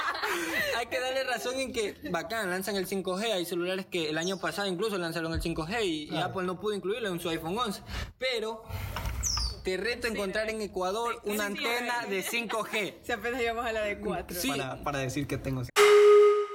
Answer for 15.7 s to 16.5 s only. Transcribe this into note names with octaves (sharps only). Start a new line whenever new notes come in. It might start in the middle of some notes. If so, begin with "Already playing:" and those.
G#4